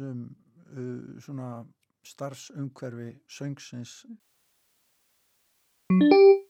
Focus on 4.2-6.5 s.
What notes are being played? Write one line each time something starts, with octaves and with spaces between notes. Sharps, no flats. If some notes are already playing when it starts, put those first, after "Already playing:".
F#3
D4
G4